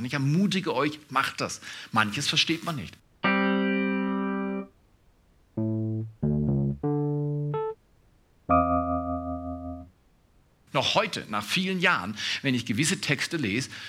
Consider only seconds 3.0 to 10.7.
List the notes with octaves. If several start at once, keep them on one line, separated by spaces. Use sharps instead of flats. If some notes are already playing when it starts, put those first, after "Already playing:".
G3 C4 G4
A2
D2
C#2
D3
A4
E2 C4 D#5 F5 D6 D#6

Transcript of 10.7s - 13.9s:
Noch heute, nach vielen Jahren, wenn ich gewisse Texte lese,